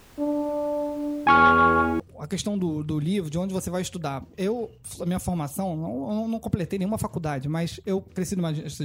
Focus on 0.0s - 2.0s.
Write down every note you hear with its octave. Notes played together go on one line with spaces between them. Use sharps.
D4
E2 G#5 C#6 F6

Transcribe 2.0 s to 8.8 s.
A questão do, do livro, de onde você vai estudar. Eu, a minha formação, não, eu não completei nenhuma faculdade, mas eu cresci numa agência